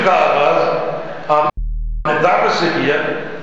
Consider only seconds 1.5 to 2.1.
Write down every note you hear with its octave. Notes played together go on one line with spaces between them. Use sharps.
D#1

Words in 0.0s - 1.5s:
کا آغاز آپ